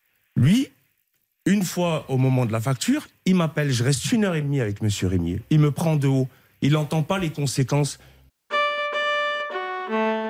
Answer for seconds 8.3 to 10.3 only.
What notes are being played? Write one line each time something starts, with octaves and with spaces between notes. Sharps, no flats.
D5
D5
F#4
A3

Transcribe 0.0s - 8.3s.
Lui, une fois au moment de la facture, il m'appelle. Je reste une heure et demie avec M. Rémilleux. Il me prend de haut. Il n'entend pas les conséquences